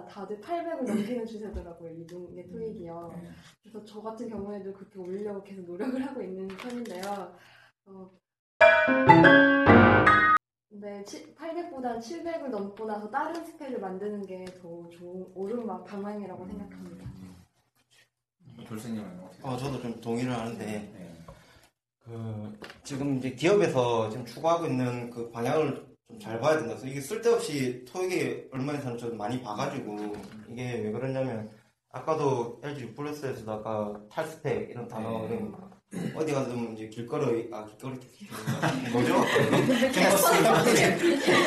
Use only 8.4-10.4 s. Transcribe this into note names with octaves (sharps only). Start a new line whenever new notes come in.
D#5 E5 A#5 F#6 G#6 D7
C4
C3 E3 A5 B6
C#4 G6 G#6
G#1 G2 A#2 A#3 A#4 B6
D#6 F#6 G#6 A#6 C7